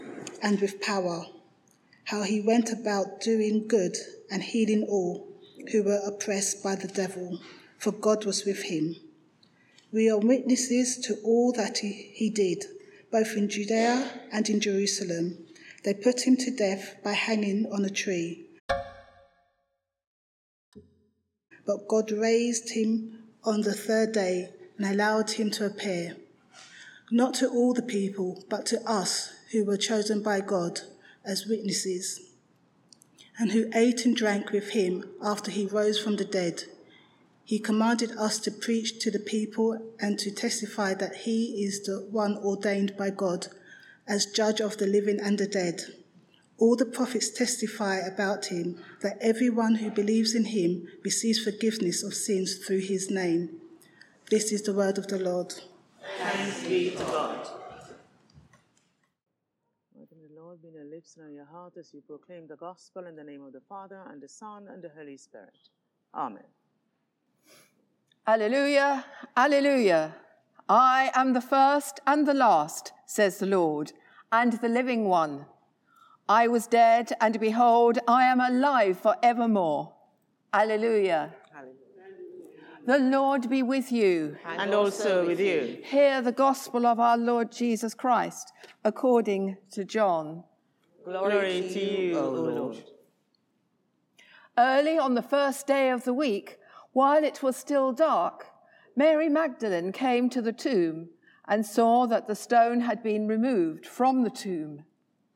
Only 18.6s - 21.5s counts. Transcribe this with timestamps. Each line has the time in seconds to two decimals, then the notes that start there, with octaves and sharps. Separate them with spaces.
18.70 C#5 D5 F5 G5 C#6 D6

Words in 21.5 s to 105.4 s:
but God raised him on the third day and allowed him to appear not to all the people, but to us who were chosen by God as witnesses, and who ate and drank with him after he rose from the dead. He commanded us to preach to the people and to testify that he is the one ordained by God as judge of the living and the dead. All the prophets testify about him that everyone who believes in him receives forgiveness of sins through his name. This is the word of the Lord. Thanks be to God. May the Lord be in your lips and on your heart as you proclaim the gospel in the name of the Father, and the Son, and the Holy Spirit. Amen. Alleluia, Alleluia. I am the first and the last, says the Lord, and the living one. I was dead, and behold, I am alive for evermore. Alleluia. The Lord be with you. And also with you. Hear the gospel of our Lord Jesus Christ according to John. Glory to you, O Lord. Early on the first day of the week, while it was still dark, Mary Magdalene came to the tomb and saw that the stone had been removed from the tomb.